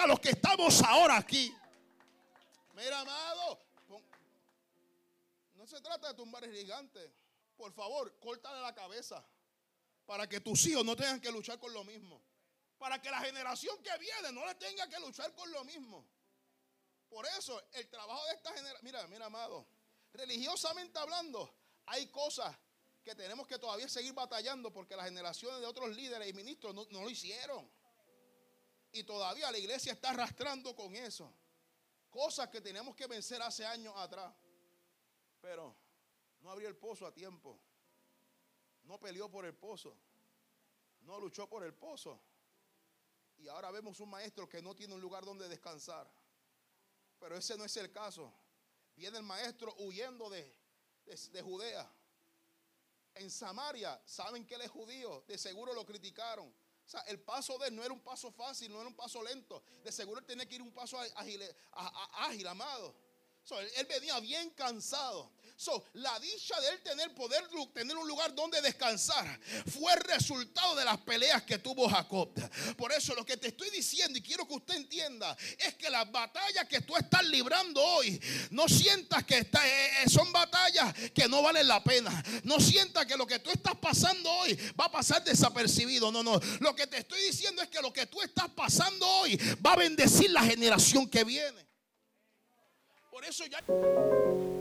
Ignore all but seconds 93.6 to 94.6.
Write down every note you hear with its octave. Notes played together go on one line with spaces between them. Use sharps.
F#3 C#5
C#5
C#3 D#5
C5
F#3